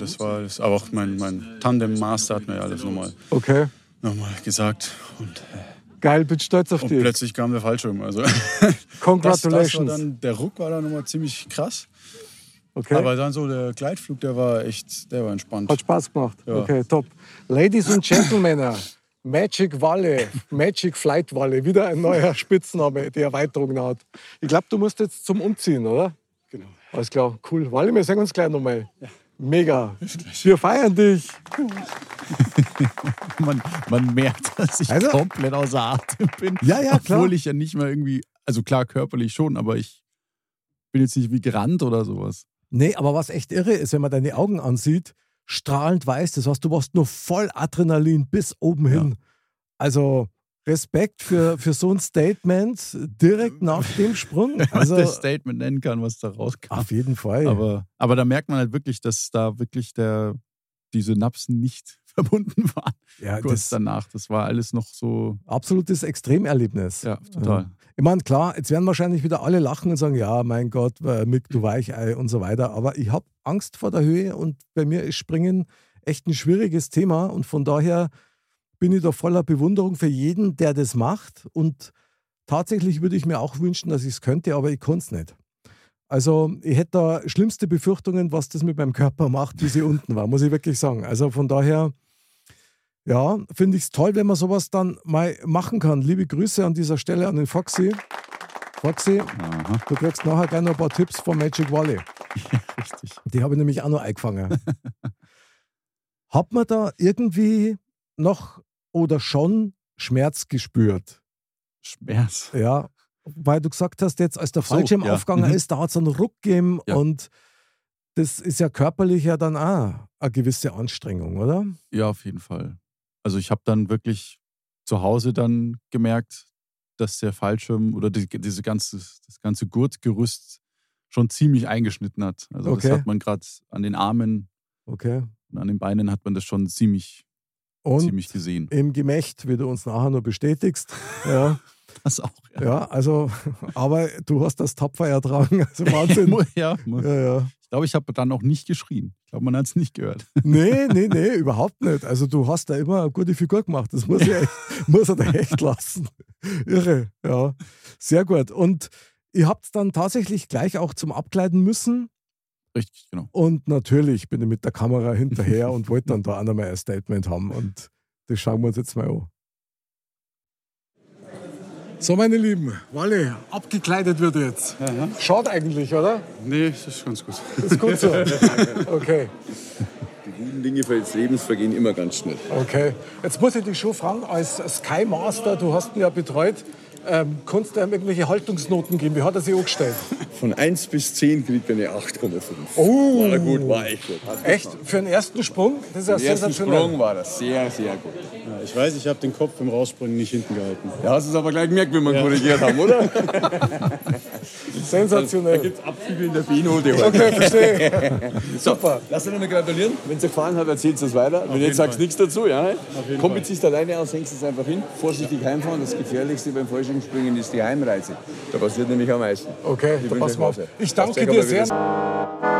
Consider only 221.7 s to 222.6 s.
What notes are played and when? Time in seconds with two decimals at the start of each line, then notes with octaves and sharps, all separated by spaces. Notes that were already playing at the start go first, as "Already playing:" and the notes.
Already playing: G2 D#3 G#3
222.41 E3 G#3 B3 D4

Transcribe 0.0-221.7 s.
Das war das. Aber auch mein, mein Tandem-Master hat mir ja alles nochmal Okay. noch mal gesagt. Und, Geil, bin stolz auf und dich. plötzlich kam der Fallschirm. Also das, das war Congratulations. dann, der Ruck war dann nochmal ziemlich krass. Okay. Aber dann so der Gleitflug, der war echt, der war entspannt. Hat Spaß gemacht. Ja. Okay, top. Ladies and Gentlemen, Magic Walle, Magic Flight Walle, wieder ein neuer Spitzname, die Erweiterung hat. Ich glaube, du musst jetzt zum Umziehen, oder? Genau. Alles klar, cool. Walle, wir sehen uns gleich nochmal. Mega. Wir feiern dich. Man, man merkt, dass ich Also- komplett außer Atem bin. Ja, ja, klar. Obwohl ich ja nicht mal irgendwie, also klar, körperlich schon, aber ich bin jetzt nicht wie gerannt oder sowas. Nee, aber was echt irre ist, wenn man deine Augen ansieht, strahlend weiß, das heißt, du warst nur voll Adrenalin bis oben hin. Also Respekt für, für so ein Statement direkt nach dem Sprung. Also das Statement nennen kann, was da rauskam. auf jeden Fall. Aber, aber da merkt man halt wirklich, dass da wirklich der, die Synapsen nicht verbunden waren. ja, Kurz das danach. Das war alles noch so, absolutes Extremerlebnis. ja, total. Ich meine, klar, jetzt werden wahrscheinlich wieder alle lachen und sagen, ja, mein Gott, äh, Mick, du Weichei und so weiter. Aber ich habe Angst vor der Höhe und bei mir ist Springen echt ein schwieriges Thema und von daher bin ich da voller Bewunderung für jeden, der das macht. Und tatsächlich würde ich mir auch wünschen, dass ich es könnte, aber ich kann es nicht. Also ich hätte da schlimmste Befürchtungen, was das mit meinem Körper macht, wie sie unten war, muss ich wirklich sagen. Also von daher, ja, finde ich es toll, wenn man sowas dann mal machen kann. Liebe Grüße an dieser Stelle an den Foxy. Foxy, Aha, du kriegst nachher gerne noch ein paar Tipps von Magic Valley. richtig. Die habe ich nämlich auch noch eingefangen. Hat man da irgendwie noch oder schon Schmerz gespürt? Schmerz. Ja, weil du gesagt hast, jetzt als der So, Fallschirm ja. aufgegangen Mhm. ist, da hat es einen Ruck gegeben Ja. und das ist ja körperlich ja dann auch eine gewisse Anstrengung, oder? Ja, auf jeden Fall. Also ich habe dann wirklich zu Hause dann gemerkt, dass der Fallschirm oder die, diese ganze, das ganze Gurtgerüst schon ziemlich eingeschnitten hat. Also Okay. das hat man gerade an den Armen Okay. und an den Beinen hat man das schon ziemlich, Und ziemlich gesehen. im Gemächt, wie du uns nachher noch bestätigst. Ja, Das auch. Ja. ja, also, aber du hast das tapfer ertragen. Also Wahnsinn. ja, Ja, ja. Ich glaube, ich habe dann auch nicht geschrien. Ich glaube, man hat es nicht gehört. Nee, nee, nee, überhaupt nicht. Also du hast da immer eine gute Figur gemacht. Das muss, ich echt, muss er dir echt lassen. Irre, ja. Sehr gut. Und ihr habt dann tatsächlich gleich auch zum Abkleiden müssen. Richtig, genau. Und natürlich bin ich mit der Kamera hinterher und wollte dann da auch nochmal ein Statement haben. Und das schauen wir uns jetzt mal an. So, meine Lieben, Walle, abgekleidet wird jetzt. Schaut eigentlich, oder? Nee, das ist ganz gut. Ist gut so. Okay. Die guten Dinge des Lebens vergehen immer ganz schnell. Okay. Jetzt muss ich dich schon fragen, als Sky Master, du hast ihn ja betreut, ähm, kannst du ihm irgendwelche Haltungsnoten geben? Wie hat er sich angestellt? Von 1 bis 10 kriegt er eine 8,5. Oh. War er gut, war echt gut. Hat Echt? Für den ersten Sprung? Das ist ja Den ersten sensationell. Sprung war das sehr, sehr gut. Ja, ich weiß, ich habe den Kopf beim Rausspringen nicht hinten gehalten. Da hast es aber gleich gemerkt, wenn wir ihn korrigiert haben, oder? Da Sensationell. gibt es Abzüge in der B-Note heute. Okay, verstehe. Super. Lass dir nochmal gratulieren. Wenn es dir gefallen hat, erzählst du es weiter. Wenn du jetzt sagst nichts dazu, ja. Komm, ziehst alleine aus, hängst es einfach hin. Vorsichtig heimfahren. Das Gefährlichste beim Fallschirmspringen ist die Heimreise. Da passiert nämlich am meisten. Okay, Ich da passen wir auf. Ich danke dir sehr.